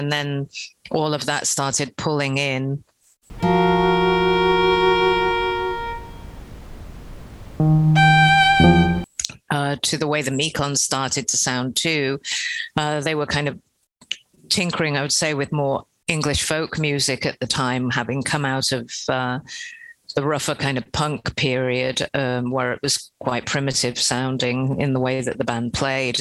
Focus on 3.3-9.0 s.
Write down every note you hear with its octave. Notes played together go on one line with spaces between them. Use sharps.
F3 F#4 A#4
D#3
G5
E2 F3